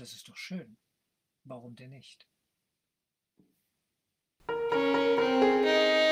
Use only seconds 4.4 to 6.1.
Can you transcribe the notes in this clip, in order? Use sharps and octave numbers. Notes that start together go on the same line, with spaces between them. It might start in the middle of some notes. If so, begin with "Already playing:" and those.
A#4
C#4 A#4
A#4
C4 A#4
G#4
D#4